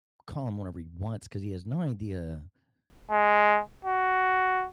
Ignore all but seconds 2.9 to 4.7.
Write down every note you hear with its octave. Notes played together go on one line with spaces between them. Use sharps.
G#3
F#4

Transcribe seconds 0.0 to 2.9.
call him whatever he wants because he has no idea